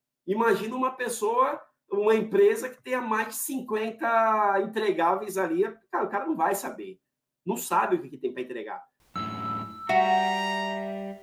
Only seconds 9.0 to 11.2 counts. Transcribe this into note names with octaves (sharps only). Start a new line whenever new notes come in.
F#2 A2 E6
G3 F#4 E5 A#5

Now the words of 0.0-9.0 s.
Imagina uma pessoa, uma empresa que tenha mais de 50 entregáveis ali. Cara, o cara não vai saber. Não sabe o que, que tem para entregar.